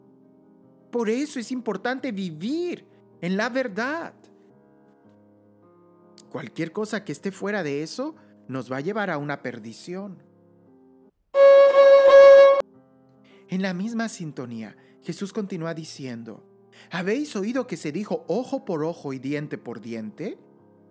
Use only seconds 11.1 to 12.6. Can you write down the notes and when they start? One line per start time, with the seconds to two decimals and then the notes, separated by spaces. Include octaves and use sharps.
11.36 C#5
11.73 C#5
12.08 C#5